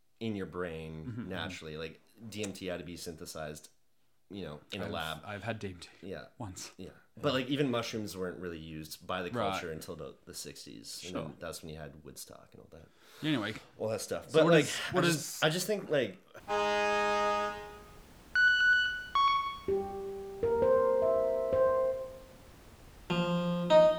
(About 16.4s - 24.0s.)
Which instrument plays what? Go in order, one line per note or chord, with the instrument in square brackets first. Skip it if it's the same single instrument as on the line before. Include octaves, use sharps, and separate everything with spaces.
[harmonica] G#3 D#4 G#4
[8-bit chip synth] F#6
C#6
[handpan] G4
A#4
C5
E5
C5
[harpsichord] F3
D#4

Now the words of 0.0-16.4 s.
in your brain Mm-hmm, naturally, like DMT had to be synthesized, you know, in a lab. I've had DMT Yeah. once. Yeah. But like even mushrooms weren't really used by the Right. culture until the, the 60s. And Sure. then that's when you had Woodstock and all that. Anyway, All that stuff. But what like is- what I, is- just, I just think like